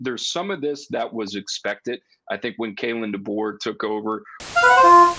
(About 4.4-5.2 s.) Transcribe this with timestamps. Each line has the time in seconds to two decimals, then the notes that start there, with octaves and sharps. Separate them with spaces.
4.56 F5
4.63 B4
4.70 F#5
4.77 C5
4.84 F4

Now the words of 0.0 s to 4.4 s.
There's some of this that was expected. I think when Kalen DeBoer took over